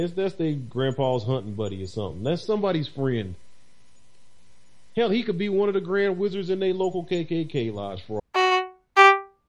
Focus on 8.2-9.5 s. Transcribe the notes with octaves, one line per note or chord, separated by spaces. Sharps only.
F#4
G4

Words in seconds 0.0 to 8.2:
It's, that's their grandpa's hunting buddy or something. That's somebody's friend. Hell, he could be one of the grand wizards in their local KKK lodge for